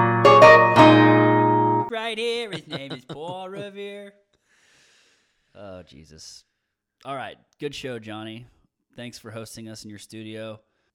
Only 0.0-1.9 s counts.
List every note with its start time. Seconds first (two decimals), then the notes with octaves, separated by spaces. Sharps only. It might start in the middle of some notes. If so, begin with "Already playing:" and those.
Already playing: A#2 F#3
0.25 G#4 C#5
0.42 A#4 D#5
0.76 A#2 G#3 D#4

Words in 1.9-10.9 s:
right here. His name is Paul Revere. Oh Jesus! All right. Good show, Johnny. Thanks for hosting us in your studio.